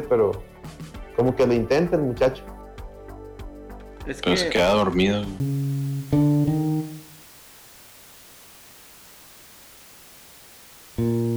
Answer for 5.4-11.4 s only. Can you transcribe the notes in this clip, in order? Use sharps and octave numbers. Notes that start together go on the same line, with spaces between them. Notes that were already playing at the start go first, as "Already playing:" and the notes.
Already playing: C#3
D3
D#3
A#2